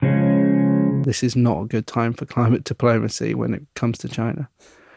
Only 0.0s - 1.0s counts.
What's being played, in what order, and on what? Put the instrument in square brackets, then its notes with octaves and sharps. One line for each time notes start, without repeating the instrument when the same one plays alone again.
[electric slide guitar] C#3 F3 G#3 C#4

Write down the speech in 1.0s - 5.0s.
this is not a good time for climate diplomacy when it comes to China.